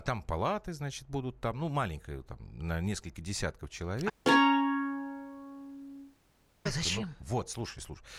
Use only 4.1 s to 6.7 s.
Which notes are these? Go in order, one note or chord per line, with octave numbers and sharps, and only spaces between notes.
C#4 C#5 A#5